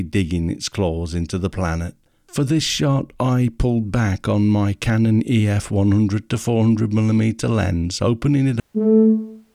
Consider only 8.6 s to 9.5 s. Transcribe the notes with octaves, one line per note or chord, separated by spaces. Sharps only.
A3